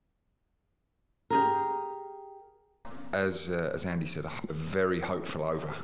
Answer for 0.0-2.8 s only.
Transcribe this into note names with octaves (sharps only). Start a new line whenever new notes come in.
G4 G#4 A#4